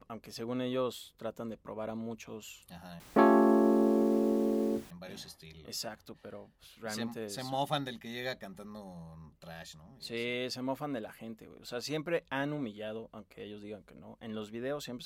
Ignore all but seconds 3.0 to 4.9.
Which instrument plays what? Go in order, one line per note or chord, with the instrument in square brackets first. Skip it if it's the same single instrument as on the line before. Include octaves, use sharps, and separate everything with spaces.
[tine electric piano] A3 C#4 F4 G4 A4 C#5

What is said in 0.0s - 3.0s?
aunque según ellos tratan de probar a muchos. Ajá,